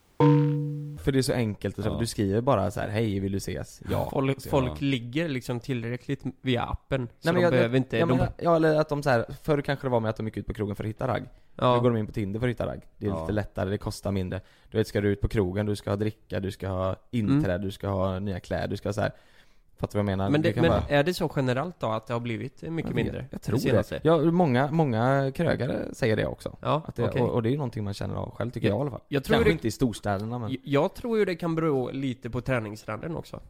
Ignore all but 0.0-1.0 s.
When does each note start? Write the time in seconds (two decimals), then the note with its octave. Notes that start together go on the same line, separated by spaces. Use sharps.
0.20 D3 D4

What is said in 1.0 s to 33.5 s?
För det är så enkelt, Ja. du skriver bara så här: hej vill du ses? Ja. Folk, Så- folk ja. ligger liksom tillräckligt via appen, så Nej, men de jag, behöver inte... ja, de, men, ja eller att de så här, förr kanske det var med att de gick ut på krogen för att hitta ragg. ja. Nu går de in på Tinder för att hitta ragg. Det är Ja. lite lättare, det kostar mindre. Du vet, ska du ut på krogen, du ska ha dricka, du ska ha inträde, Mm. du ska ha nya kläder, du ska så här. Fattar du vad jag menar? Men, det, kan men bara- är det så generellt då att det har blivit mycket jag mindre? Jag tror det. Ja, många, många krögare säger det också. Ja, Att det, okej. och, och det är ju någonting man känner av själv, tycker Jag- jag i alla fall. jag tror Kanske det- inte i storstäderna men... Jag- Jag tror ju det kan bero lite på träningstrenden också.